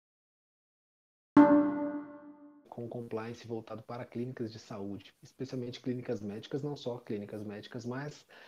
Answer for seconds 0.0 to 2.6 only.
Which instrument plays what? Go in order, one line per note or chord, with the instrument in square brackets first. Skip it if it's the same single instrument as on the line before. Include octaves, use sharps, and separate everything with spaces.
[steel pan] D4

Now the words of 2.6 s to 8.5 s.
com compliance voltado para clínicas de saúde, especialmente clínicas médicas, não só clínicas médicas, mas